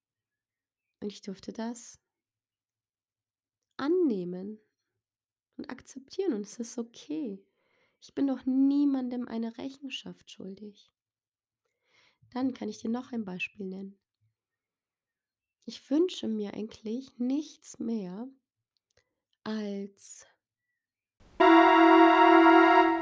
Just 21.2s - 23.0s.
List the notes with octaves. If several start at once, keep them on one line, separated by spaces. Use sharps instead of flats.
E4 F#4 F5 A#5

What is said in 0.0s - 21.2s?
Und ich durfte das annehmen und akzeptieren und es ist okay. Ich bin doch niemandem eine Rechenschaft schuldig. Dann kann ich dir noch ein Beispiel nennen. Ich wünsche mir eigentlich nichts mehr als